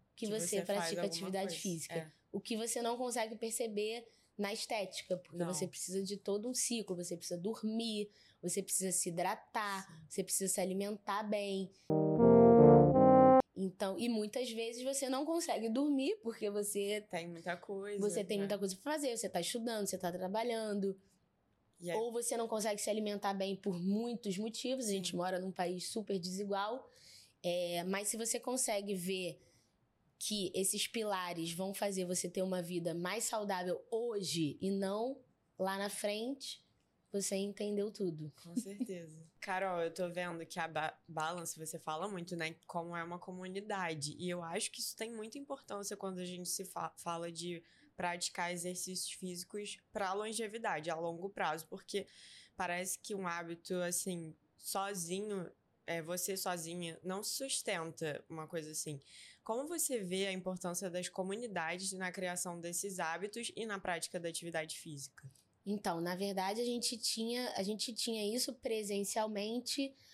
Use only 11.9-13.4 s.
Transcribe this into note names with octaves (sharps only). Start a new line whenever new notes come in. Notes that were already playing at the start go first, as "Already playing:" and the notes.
Already playing: D#3 G3
F2 C3 F3 A#3
D2 D3 F3
G2 D#3 G3 C4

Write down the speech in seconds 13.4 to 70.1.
Então, e muitas vezes você não consegue dormir porque você tem muita coisa. Você tem né? muita coisa para fazer, você está estudando, você está trabalhando. Aí... Ou você não consegue se alimentar bem por muitos motivos. A gente mora num país super desigual. É, mas se você consegue ver que esses pilares vão fazer você ter uma vida mais saudável hoje e não lá na frente você entendeu tudo. Com certeza. Carol, eu tô vendo que a ba Balance, você fala muito, né? Como é uma comunidade. E eu acho que isso tem muita importância quando a gente se fa fala de praticar exercícios físicos para longevidade, a longo prazo. Porque parece que um hábito, assim, sozinho, é, você sozinha, não sustenta uma coisa assim. Como você vê a importância das comunidades na criação desses hábitos e na prática da atividade física? Então, na verdade, a gente tinha, a gente tinha isso presencialmente,